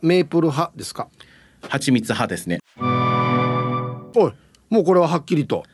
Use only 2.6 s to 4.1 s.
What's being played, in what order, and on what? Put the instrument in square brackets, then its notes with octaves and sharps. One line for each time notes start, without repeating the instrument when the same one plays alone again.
[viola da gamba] G#2 D3 [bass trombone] B2 [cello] E3 B3 [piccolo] D6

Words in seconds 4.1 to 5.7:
おいもうこれははっきりと。